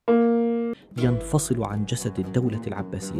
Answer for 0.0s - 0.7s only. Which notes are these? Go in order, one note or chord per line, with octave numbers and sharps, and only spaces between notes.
A#3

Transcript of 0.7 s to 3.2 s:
ينفصل عن جسد الدولة العباسية.